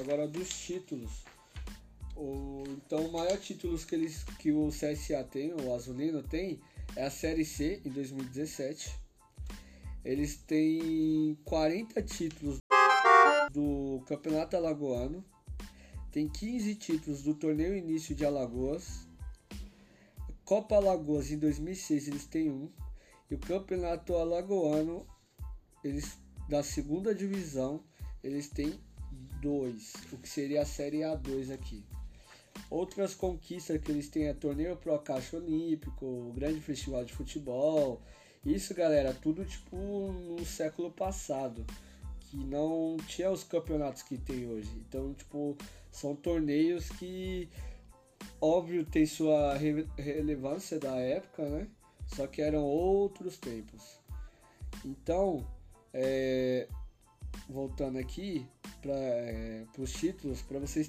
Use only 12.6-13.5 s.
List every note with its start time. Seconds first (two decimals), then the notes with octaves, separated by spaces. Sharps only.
12.71 G4 G#4 C5 C6
12.89 G5 C6 E6
13.04 F#4 G4 A#4 F5
13.25 D4 F6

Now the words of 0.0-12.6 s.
agora dos títulos. O, então, o maior títulos que, eles, que o CSA tem, o Azulino tem, é a Série C em 2017 eles têm 40 títulos